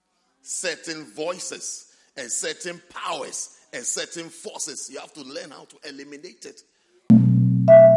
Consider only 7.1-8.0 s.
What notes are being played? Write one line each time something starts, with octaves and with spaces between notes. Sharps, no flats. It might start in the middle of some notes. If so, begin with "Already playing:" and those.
Already playing: B2 F#3 A3 C4
E5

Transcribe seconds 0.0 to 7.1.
certain voices and certain powers and certain forces. You have to learn how to eliminate it.